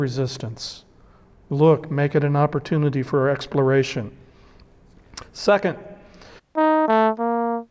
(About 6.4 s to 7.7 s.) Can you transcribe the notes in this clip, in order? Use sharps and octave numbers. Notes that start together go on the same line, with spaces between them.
D#4
A3
A#3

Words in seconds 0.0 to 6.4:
resistance. Look, make it an opportunity for exploration. Second,